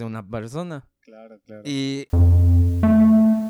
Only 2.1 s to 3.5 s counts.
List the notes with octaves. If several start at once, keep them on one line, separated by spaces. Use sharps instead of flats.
F2
A3